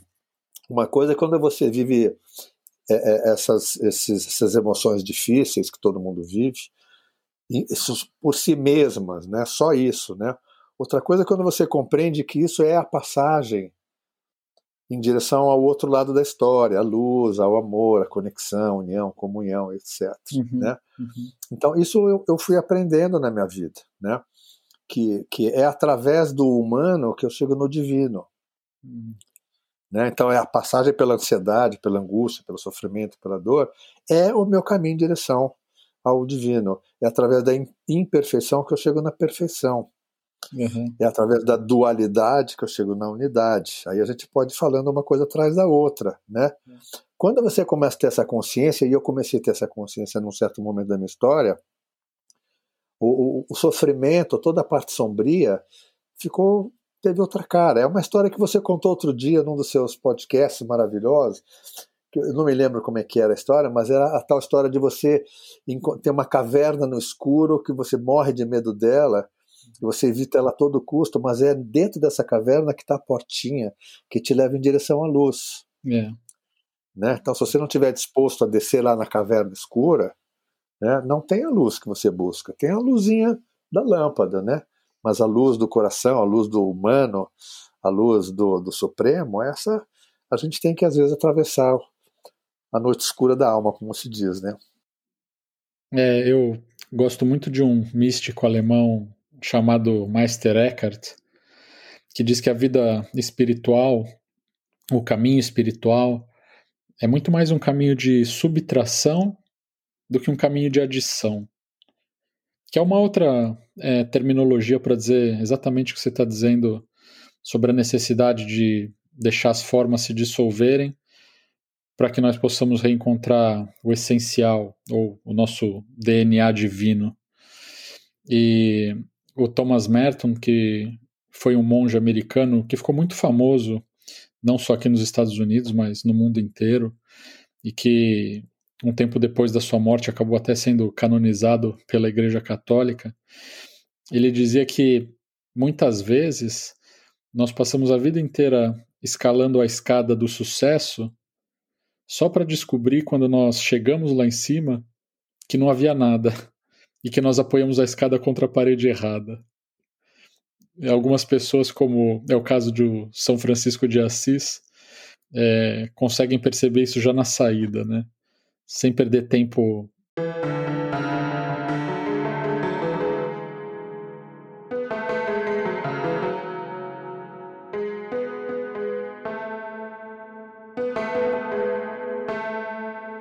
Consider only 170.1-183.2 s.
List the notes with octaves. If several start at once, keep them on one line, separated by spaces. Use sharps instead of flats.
E3
D3
D3
C#3
D3
D3
C#3
D3
F#3
G#3
A3
G#3
F#3
E3
F#3
G#3
B3
A3
A3
G#3
G#3
F#3
C#3
E3
F#3
G#3
B3
B3
G#3
A3
B3
A3
B3
B3
A3
G#3
A3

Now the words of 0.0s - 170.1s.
uma coisa quando você vive é, é, essas, essas emoções difíceis que todo mundo vive, por si mesmas, né? Só isso, né? Outra coisa é quando você compreende que isso é a passagem em direção ao outro lado da história, a luz, ao amor, a conexão, união, comunhão, etc. Uhum, né? Uhum. Então isso eu, eu, fui aprendendo na minha vida, né? Que, que é através do humano que eu chego no divino. Uhum. Né? Então é a passagem pela ansiedade, pela angústia, pelo sofrimento, pela dor, é o meu caminho em direção ao divino. É através da imperfeição que eu chego na perfeição. Uhum. É através da dualidade que eu chego na unidade. Aí a gente pode ir falando uma coisa atrás da outra, né? Uhum. Quando você começa a ter essa consciência, e eu comecei a ter essa consciência num certo momento da minha história, o, o, o sofrimento, toda a parte sombria, ficou teve outra cara. É uma história que você contou outro dia num dos seus podcasts maravilhosos. Que eu não me lembro como é que era a história, mas era a tal história de você ter uma caverna no escuro que você morre de medo dela você evita ela a todo custo, mas é dentro dessa caverna que está a portinha que te leva em direção à luz. É. Né? Então, se você não estiver disposto a descer lá na caverna escura, né, não tem a luz que você busca, tem a luzinha da lâmpada, né? Mas a luz do coração, a luz do humano, a luz do, do Supremo, essa a gente tem que às vezes atravessar a noite escura da alma, como se diz, né? É, eu gosto muito de um místico alemão chamado Meister Eckhart, que diz que a vida espiritual, o caminho espiritual, é muito mais um caminho de subtração do que um caminho de adição. Que é uma outra é, terminologia para dizer exatamente o que você está dizendo sobre a necessidade de deixar as formas se dissolverem para que nós possamos reencontrar o essencial ou o nosso DNA divino. E o Thomas Merton, que foi um monge americano que ficou muito famoso, não só aqui nos Estados Unidos, mas no mundo inteiro, e que um tempo depois da sua morte acabou até sendo canonizado pela Igreja Católica. Ele dizia que muitas vezes nós passamos a vida inteira escalando a escada do sucesso só para descobrir quando nós chegamos lá em cima que não havia nada e que nós apoiamos a escada contra a parede errada. Algumas pessoas, como é o caso de São Francisco de Assis, é, conseguem perceber isso já na saída, né? Sem perder tempo